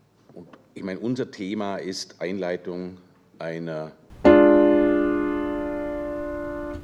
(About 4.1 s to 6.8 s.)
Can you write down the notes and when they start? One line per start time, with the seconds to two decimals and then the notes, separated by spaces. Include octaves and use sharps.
4.24 G#3 D4 F4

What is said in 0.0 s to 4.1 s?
und ich meine, unser Thema ist Einleitung einer